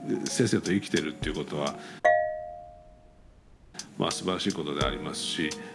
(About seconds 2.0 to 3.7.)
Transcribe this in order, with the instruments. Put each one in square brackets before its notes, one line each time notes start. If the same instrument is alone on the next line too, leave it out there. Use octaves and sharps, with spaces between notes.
[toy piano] D#5 F5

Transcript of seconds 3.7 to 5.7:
まあ、素晴らしいことでありますし